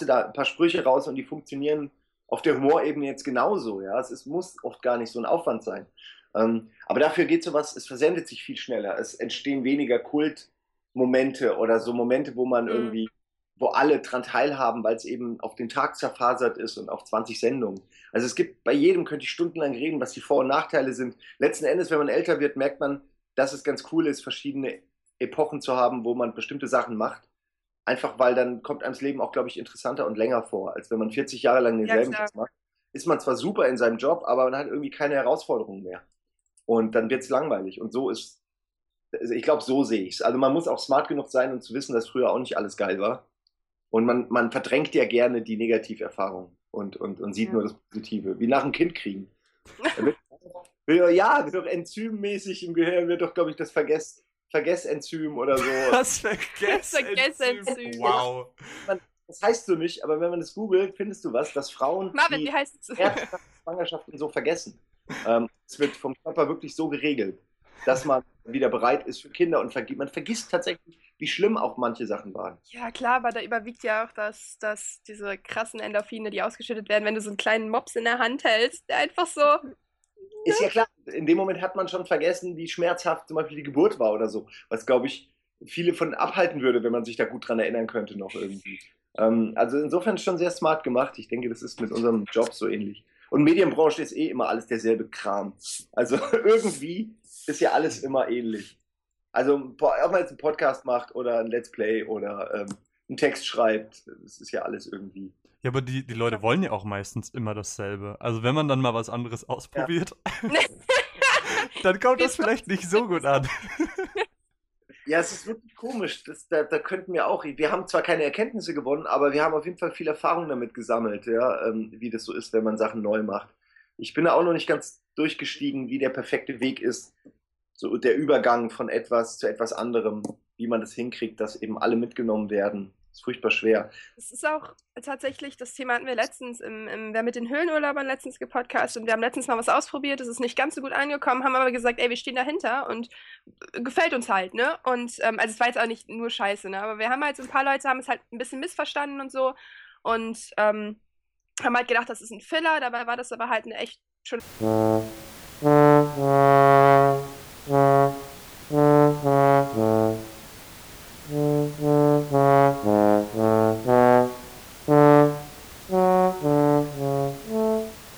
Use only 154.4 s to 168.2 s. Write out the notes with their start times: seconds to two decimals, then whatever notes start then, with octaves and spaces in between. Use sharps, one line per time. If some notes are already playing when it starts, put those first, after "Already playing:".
154.61 A2
155.64 D3
156.15 C#3
157.69 C#3
158.73 D3
159.24 C#3
159.75 A2
161.29 D3
161.81 D3
162.32 C#3
162.84 G#2
163.35 A2
163.86 B2
164.88 D3
165.92 F#3
166.43 D3
166.94 C#3
167.45 A3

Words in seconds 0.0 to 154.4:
du da ein paar Sprüche raus und die funktionieren auf der Humorebene jetzt genauso. Ja, es ist, muss oft gar nicht so ein Aufwand sein. Ähm, aber dafür geht sowas, es versendet sich viel schneller. Es entstehen weniger Kultmomente oder so Momente, wo man Mhm. irgendwie, wo alle dran teilhaben, weil es eben auf den Tag zerfasert ist und auf 20 Sendungen. Also es gibt, bei jedem könnte ich stundenlang reden, was die Vor- und Nachteile sind. Letzten Endes, wenn man älter wird, merkt man, dass es ganz cool ist, verschiedene Epochen zu haben, wo man bestimmte Sachen macht. Einfach weil dann kommt einem das Leben auch, glaube ich, interessanter und länger vor, als wenn man 40 Jahre lang denselben klar. Job macht. Ist man zwar super in seinem Job, aber man hat irgendwie keine Herausforderungen mehr. Und dann wird's langweilig. Und so ist, also ich glaube, so sehe ich's. Also man muss auch smart genug sein, um zu wissen, dass früher auch nicht alles geil war. Und man, man verdrängt ja gerne die Negativerfahrung und, und, und sieht Ja. nur das Positive. Wie nach dem Kind kriegen. Ja, wird doch enzymmäßig im Gehirn wird doch, glaube ich, das Vergess, Vergessenzym oder so. Das Vergessenzym. Vergessenzym. Wow. Das heißt so nicht, aber wenn man das googelt, findest du was, dass Frauen Marvin, die es? Schwangerschaften so vergessen. Ähm, es wird vom Körper wirklich so geregelt, dass man wieder bereit ist für Kinder und vergi man vergisst tatsächlich, wie schlimm auch manche Sachen waren. Ja, klar, aber da überwiegt ja auch das, das, diese krassen Endorphine, die ausgeschüttet werden, wenn du so einen kleinen Mops in der Hand hältst, der einfach so. Ist ja klar, in dem Moment hat man schon vergessen, wie schmerzhaft zum Beispiel die Geburt war oder so, was glaube ich viele von abhalten würde, wenn man sich da gut dran erinnern könnte noch irgendwie. Ähm, also insofern schon sehr smart gemacht. Ich denke, das ist mit unserem Job so ähnlich. Und Medienbranche ist eh immer alles derselbe Kram. Also irgendwie ist ja alles immer ähnlich. Also ob man jetzt einen Podcast macht oder ein Let's Play oder ähm, einen Text schreibt, es ist ja alles irgendwie. Ja, aber die, die Leute wollen ja auch meistens immer dasselbe. Also wenn man dann mal was anderes ausprobiert, dann kommt das vielleicht nicht so gut an. Ja, es ist wirklich komisch. Das, da, da könnten wir auch. Wir haben zwar keine Erkenntnisse gewonnen, aber wir haben auf jeden Fall viel Erfahrung damit gesammelt, ja, ähm, wie das so ist, wenn man Sachen neu macht. Ich bin da auch noch nicht ganz durchgestiegen, wie der perfekte Weg ist, so der Übergang von etwas zu etwas anderem, wie man das hinkriegt, dass eben alle mitgenommen werden. Ist furchtbar schwer. Es ist auch tatsächlich, das Thema hatten wir letztens, im, im, wir haben mit den Höhlenurlaubern letztens gepodcast und wir haben letztens mal was ausprobiert, es ist nicht ganz so gut angekommen, haben aber gesagt, ey, wir stehen dahinter und gefällt uns halt, ne? Und, ähm, also es war jetzt auch nicht nur scheiße, ne? Aber wir haben halt so ein paar Leute haben es halt ein bisschen missverstanden und so und, ähm, haben halt gedacht, das ist ein Filler, dabei war das aber halt eine echt schon